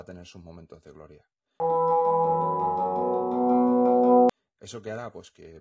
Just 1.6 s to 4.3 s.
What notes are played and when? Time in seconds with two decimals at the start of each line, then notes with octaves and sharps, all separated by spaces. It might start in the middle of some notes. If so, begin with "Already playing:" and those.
Already playing: E3
1.70 E4
1.88 E3
2.05 G#3
2.24 F#2
2.41 C#4
2.59 F#2
2.77 F#2
2.96 B2
3.14 B2
3.31 B2
3.49 B2
3.67 B2
3.85 B2
4.03 B3